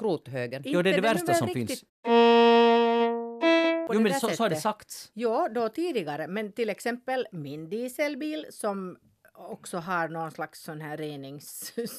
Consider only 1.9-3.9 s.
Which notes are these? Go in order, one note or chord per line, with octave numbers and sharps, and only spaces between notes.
A#3
E4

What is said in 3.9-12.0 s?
Jo, men så, så har det sagts. Ja, då tidigare. Men till exempel min dieselbil som också har någon slags sån här renings...